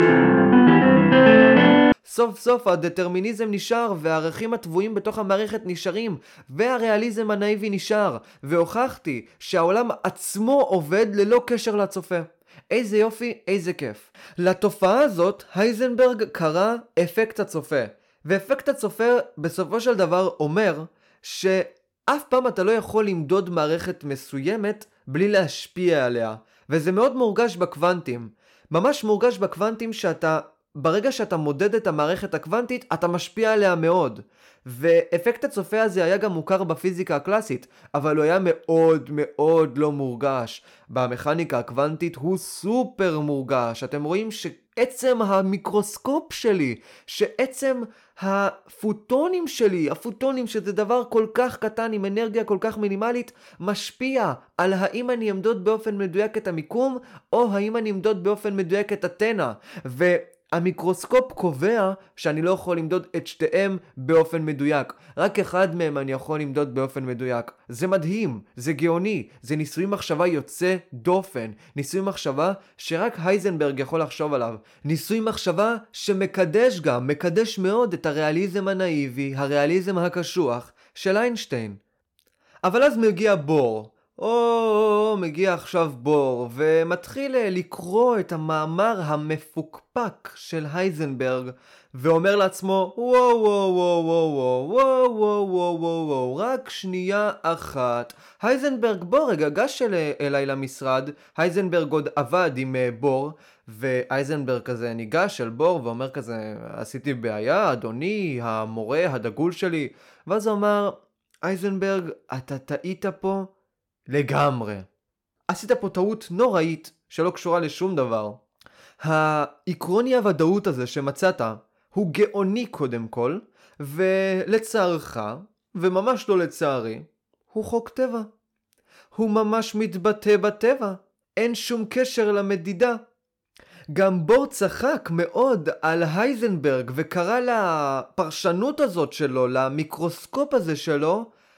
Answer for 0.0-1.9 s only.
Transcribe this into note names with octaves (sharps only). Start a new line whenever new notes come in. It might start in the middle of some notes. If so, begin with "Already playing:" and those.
Already playing: E3 F4 A4
C3
G2
G2
B3
E3 E4 G4
G2 C4
E3
C3 C4
A3
C3
F2 B3 D4